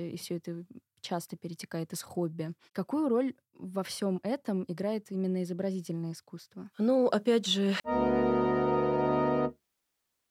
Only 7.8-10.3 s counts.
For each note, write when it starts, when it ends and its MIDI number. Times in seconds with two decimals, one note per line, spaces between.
7.87 9.45 38
7.87 9.45 59
7.87 9.45 70
7.87 9.45 75
7.87 9.45 82